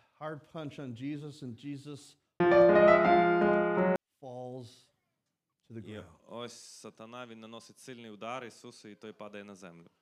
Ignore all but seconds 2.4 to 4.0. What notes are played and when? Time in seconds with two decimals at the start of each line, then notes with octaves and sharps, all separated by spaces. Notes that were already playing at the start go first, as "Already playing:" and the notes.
Already playing: F3
2.51 D5
2.69 G#3
2.75 D#5
2.88 E5
3.05 F3 F5
3.41 G#3
3.77 F#3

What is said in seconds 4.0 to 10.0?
falls to the І ground. ось Сатана він наносить сильний удар Ісусу, і той падає на землю.